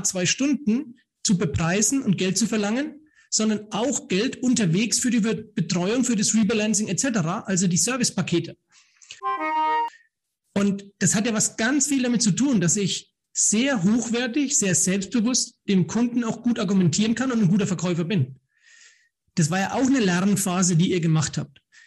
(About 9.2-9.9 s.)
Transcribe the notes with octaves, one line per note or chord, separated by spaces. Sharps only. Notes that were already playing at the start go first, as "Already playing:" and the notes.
G4 C6
D#4 A#5
D#4
A#4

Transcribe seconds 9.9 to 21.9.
Und das hat ja was ganz viel damit zu tun, dass ich sehr hochwertig, sehr selbstbewusst dem Kunden auch gut argumentieren kann und ein guter Verkäufer bin. Das war ja auch eine Lernphase, die ihr gemacht habt.